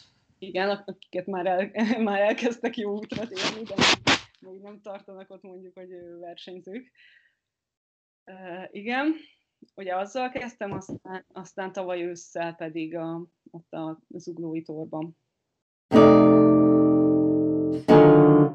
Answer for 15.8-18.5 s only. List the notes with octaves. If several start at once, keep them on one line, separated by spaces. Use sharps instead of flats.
F2 C3 A3 D#4 D5
D3 D#3 F#3 F4 G#5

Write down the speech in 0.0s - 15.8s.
Igen, akiket már, el, már elkezdtek jó útra térni, de még nem tartanak ott mondjuk, hogy versenyzők. Uh, igen, ugye azzal kezdtem, aztán, aztán tavaly ősszel pedig a, ott a zuglói torban.